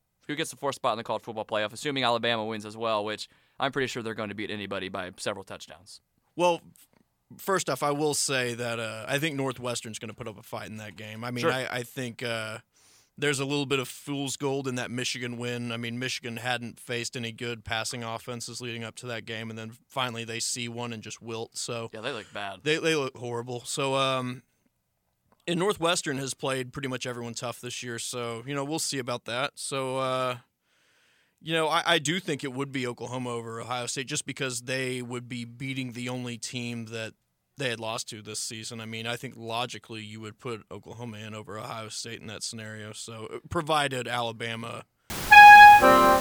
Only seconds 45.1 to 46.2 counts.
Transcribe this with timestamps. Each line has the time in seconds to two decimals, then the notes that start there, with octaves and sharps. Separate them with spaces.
45.32 G#5
45.80 A#2 G3 C4